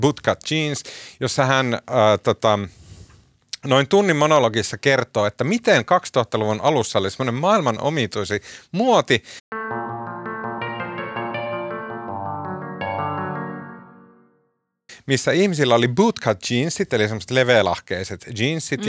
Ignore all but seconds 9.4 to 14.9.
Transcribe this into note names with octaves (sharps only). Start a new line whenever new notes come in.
A3
A#2
A#2
F3
A3
A#2
A#2 A#4
F3 C5
A3 C#5
A#2 C#5
A#2 D5
F3
A3
A#2
G2
D3
F#3
A#3
G2 C#5
D3
F#3
A#3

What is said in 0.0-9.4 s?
Bootcut Jeans, jossa hän uh, tota, noin tunnin monologissa kertoo, että miten 2000-luvun alussa oli semmoinen maailman omituisi muoti,